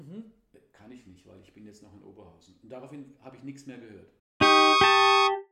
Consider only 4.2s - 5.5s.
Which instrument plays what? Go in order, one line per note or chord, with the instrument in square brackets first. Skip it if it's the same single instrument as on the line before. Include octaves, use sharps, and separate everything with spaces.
[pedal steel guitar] D#4 G4 [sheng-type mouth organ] C#6 D#6
[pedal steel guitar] G4 A5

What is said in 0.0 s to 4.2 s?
Mhm. Kann ich nicht, weil ich bin jetzt noch in Oberhausen. Und daraufhin habe ich nichts mehr gehört.